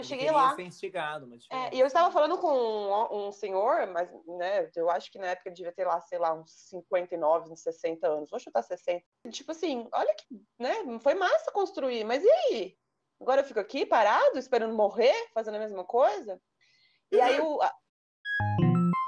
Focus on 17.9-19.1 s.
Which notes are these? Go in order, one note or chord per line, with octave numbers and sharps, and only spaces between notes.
G#6
G#2 G#5
B2 D#3 F3
F3 E6
C6